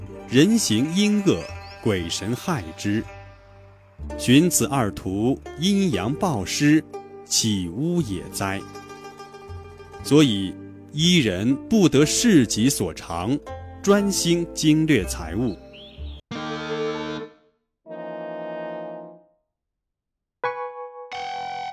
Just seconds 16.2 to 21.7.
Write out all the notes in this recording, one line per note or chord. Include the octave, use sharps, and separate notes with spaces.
A#3 D#4 A4
E3 F3 A#3 C#4 D#4
B4 G#5 C#6
F#5 G5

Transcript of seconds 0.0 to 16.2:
人行阴恶，鬼神害之。寻此二途，阴阳报失，岂无也哉？所以一人不得事己所长，专心经略财物，